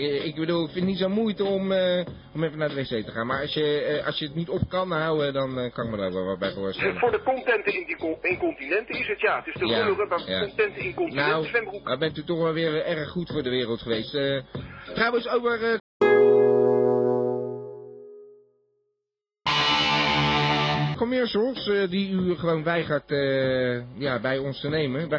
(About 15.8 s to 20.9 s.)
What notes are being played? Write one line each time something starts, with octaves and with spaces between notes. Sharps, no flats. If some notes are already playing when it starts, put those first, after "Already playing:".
B2 G#4
D2 D3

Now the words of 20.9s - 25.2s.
commercials eh, die u gewoon weigert ja, bij ons te nemen. Wij